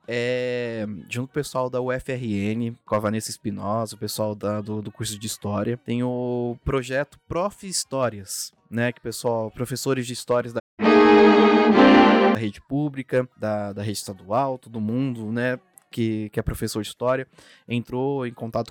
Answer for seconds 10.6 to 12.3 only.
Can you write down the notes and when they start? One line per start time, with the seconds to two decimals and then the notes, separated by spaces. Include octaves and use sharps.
10.82 A3 A#3 D#4 G#4
11.74 G#3 A#3 C4 D4 F4 G4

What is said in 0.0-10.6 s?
É, junto com o pessoal da UFRN, com a Vanessa Espinosa, o pessoal da, do, do curso de História. Tem o projeto Prof. Histórias, né, que pessoal, professores de histórias da